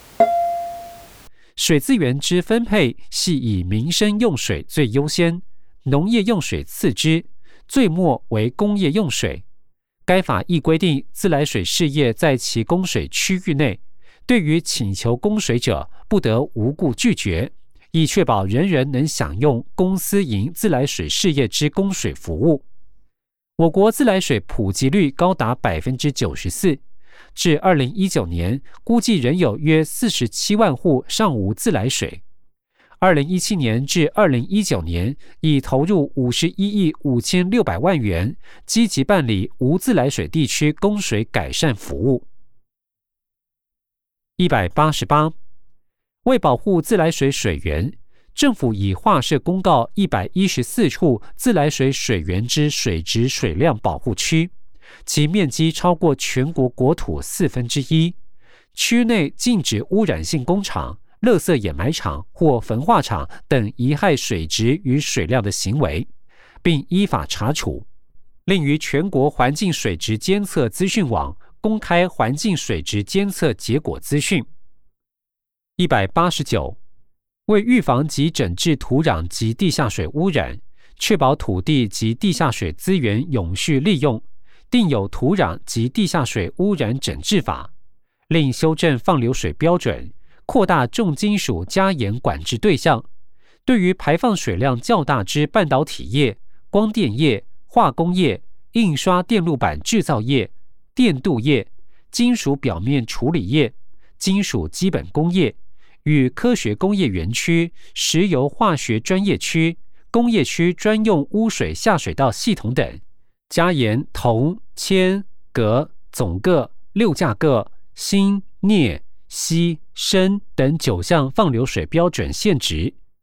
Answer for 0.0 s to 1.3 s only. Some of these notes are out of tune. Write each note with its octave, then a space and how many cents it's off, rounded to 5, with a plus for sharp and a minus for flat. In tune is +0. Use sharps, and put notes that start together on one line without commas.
F5 -20